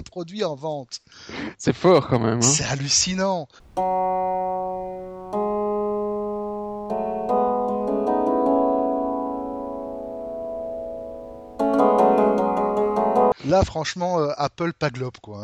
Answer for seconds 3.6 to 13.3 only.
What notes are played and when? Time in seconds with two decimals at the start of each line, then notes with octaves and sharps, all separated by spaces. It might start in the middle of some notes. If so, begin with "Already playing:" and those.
3.77 F#3
5.33 G#3
6.90 F#3 A3
7.29 G#3 B3
7.68 G#3
7.87 A3 C#4
8.07 B3 D#4
8.26 C#4 E4
8.46 C#4 E4
11.59 A3 C#4
11.73 C#4
11.78 G#3 B3
11.98 F#3 A3
12.18 G#3
12.38 F#3
12.57 G#3
12.77 G#3
12.96 F#3 A3
13.16 G#3 B3